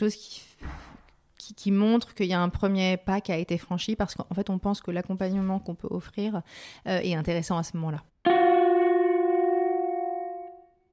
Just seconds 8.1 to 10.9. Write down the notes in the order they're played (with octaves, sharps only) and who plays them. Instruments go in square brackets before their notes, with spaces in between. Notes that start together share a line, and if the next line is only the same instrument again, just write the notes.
[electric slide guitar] F4 F#4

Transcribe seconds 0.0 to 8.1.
chose qui qui, montre qu'il y a un premier pas qui a été franchi parce qu'en fait on pense que l'accompagnement qu'on peut offrir est intéressant à ce moment-là.